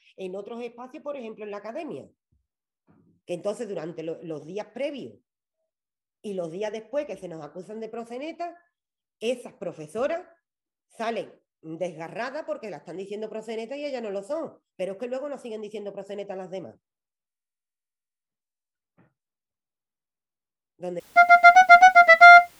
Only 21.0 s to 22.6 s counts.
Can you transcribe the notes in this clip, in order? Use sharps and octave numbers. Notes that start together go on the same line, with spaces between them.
F5
F5
F5
F#5
F5
F#5
F5
E5
F5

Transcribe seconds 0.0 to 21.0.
en otros espacios, por ejemplo en la academia. Que entonces durante los días previos y los días después que se nos acusan de proxeneta, esas profesoras salen desgarradas porque la están diciendo proxeneta y ellas no lo son, pero es que luego nos siguen diciendo proxeneta las demás. ¿Dónde